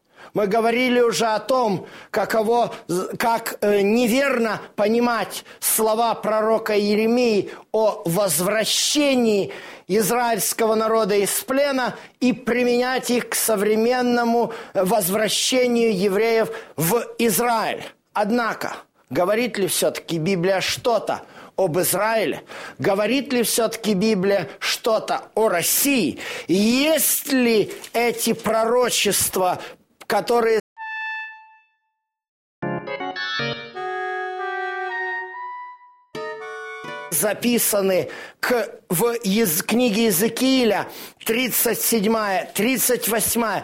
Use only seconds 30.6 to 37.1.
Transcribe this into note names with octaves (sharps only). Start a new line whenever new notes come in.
A5
C#3 F3 G#3 D4 F4
G#4 C5 C#5 B5
C#4 F#4 F#5
C#6 E6 F#6 G#6 A6
C#3 A#3 A#4 D5 D#6 F6
F#4 G#4
G4
A#5
B5
A4 D#5 A#5
F#5 C#6 D6
B4 D5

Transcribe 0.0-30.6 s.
мы говорили уже о том, каково, как э, неверно понимать слова пророка Еремии о возвращении израильского народа из плена и применять их к современному возвращению евреев в Израиль. Однако, говорит ли все-таки Библия что-то об Израиле? Говорит ли все-таки Библия что-то о России? Есть ли эти пророчества которые